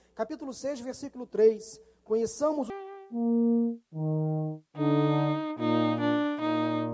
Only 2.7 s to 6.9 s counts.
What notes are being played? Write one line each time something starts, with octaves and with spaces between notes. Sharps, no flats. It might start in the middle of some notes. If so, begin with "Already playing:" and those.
Already playing: G4
A#3
D#3
D3 D#4
A#2 D#4
D4
A#2 D#4